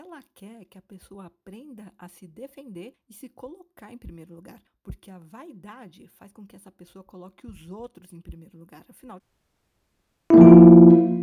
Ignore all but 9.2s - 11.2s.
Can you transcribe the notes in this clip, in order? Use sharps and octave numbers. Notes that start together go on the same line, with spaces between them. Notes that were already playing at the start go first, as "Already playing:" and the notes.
F3 A#3 E4 F4